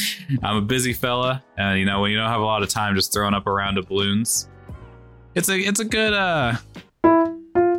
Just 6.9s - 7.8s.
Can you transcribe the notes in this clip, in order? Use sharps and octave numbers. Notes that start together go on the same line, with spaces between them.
E4
F4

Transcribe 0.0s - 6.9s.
I'm a busy fella, and you know when you don't have a lot of time just throwing up a round of balloons, it's a it's a good uh